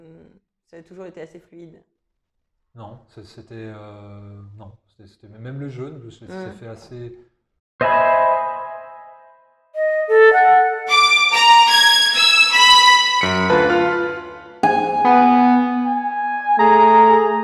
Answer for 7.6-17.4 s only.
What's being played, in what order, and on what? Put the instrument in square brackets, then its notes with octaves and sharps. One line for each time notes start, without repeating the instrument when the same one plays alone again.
[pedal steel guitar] C5 D#5 E5 G#5 B5
[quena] D#5
A4
F#5
[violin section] D6
A#5
G#6
E6
B5
[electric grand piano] F#2 C#7
D2 F4 B4 A5
F4 F6
[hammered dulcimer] G#5
[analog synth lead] B3
[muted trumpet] G#5
[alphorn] A3 [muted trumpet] G#4 [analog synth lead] A#5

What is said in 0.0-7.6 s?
ça a toujours été assez fluide? Non, c'était euh, non, c'était même le jeûne, ça fait assez.